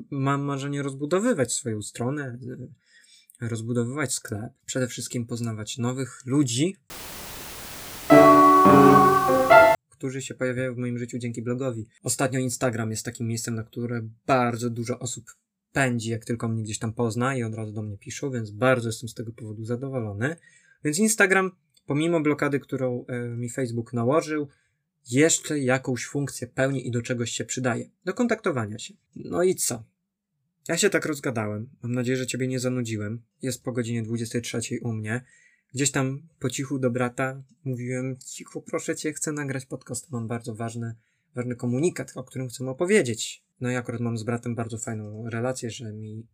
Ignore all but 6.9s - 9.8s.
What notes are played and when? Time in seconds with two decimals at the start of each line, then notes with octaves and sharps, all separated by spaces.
8.10 D3 F#4 E5
8.65 G2 C#3
8.90 C#6
9.28 C4
9.50 E5 F5 A5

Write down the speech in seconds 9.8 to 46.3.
którzy się pojawiają w moim życiu dzięki blogowi. Ostatnio Instagram jest takim miejscem, na które bardzo dużo osób pędzi, jak tylko mnie gdzieś tam pozna i od razu do mnie piszą, więc bardzo jestem z tego powodu zadowolony. Więc Instagram, pomimo blokady, którą e, mi Facebook nałożył, jeszcze jakąś funkcję pełni i do czegoś się przydaje. Do kontaktowania się. No i co? Ja się tak rozgadałem. Mam nadzieję, że ciebie nie zanudziłem. Jest po godzinie 23 u mnie. Gdzieś tam po cichu do brata mówiłem, cicho, proszę cię, chcę nagrać podcast. Mam bardzo ważny, ważny komunikat, o którym chcę opowiedzieć. No i akurat mam z bratem bardzo fajną relację, że mi,